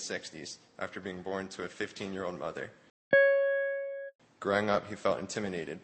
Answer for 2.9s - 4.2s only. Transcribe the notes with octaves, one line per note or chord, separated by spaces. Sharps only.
C#5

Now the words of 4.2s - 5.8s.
growing up he felt intimidated